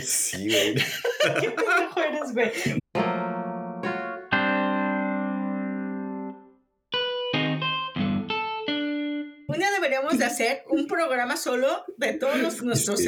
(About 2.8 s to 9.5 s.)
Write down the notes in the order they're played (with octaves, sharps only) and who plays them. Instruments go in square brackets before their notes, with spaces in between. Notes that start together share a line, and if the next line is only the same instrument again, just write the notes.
[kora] F3 F#3 A3 A#3
F4 F#4 C#5
[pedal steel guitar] G3 C4 D4 C5
[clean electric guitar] B4
D#3 C4 D#4 F#4 G#4
C5
E2 G2 D3
A4
D4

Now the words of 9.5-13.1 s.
Un día deberíamos de hacer un programa solo de todos los- nuestros Sí.